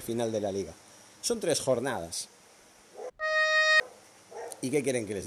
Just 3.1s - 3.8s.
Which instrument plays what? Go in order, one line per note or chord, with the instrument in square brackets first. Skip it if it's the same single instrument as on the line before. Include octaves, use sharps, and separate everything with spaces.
[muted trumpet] D#5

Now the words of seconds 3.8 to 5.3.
¿Y qué quieren que les